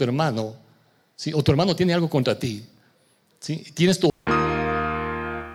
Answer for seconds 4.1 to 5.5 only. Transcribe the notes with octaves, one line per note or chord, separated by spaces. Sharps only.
D#2 A#3 F4 D#6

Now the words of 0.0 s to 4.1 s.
hermano, ¿sí? o tu hermano tiene algo contra ti, ¿sí? tienes tu